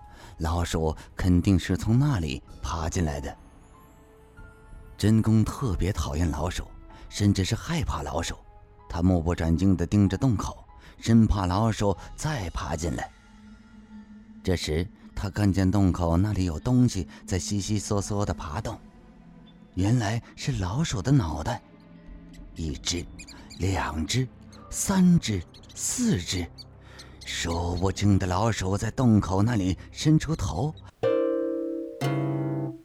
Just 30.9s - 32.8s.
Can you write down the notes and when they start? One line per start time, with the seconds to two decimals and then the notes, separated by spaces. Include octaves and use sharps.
31.03 D4 E4 A#4 C5 D5
32.01 G2 C#3 D#4 E4 E5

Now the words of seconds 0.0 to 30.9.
老鼠肯定是从那里爬进来的。真公特别讨厌老鼠，甚至是害怕老鼠。他目不转睛地盯着洞口，生怕老鼠再爬进来。这时，他看见洞口那里有东西在悉悉嗦嗦地爬动，原来是老鼠的脑袋。一只，两只，三只，四只，数不清的老鼠在洞口那里伸出头，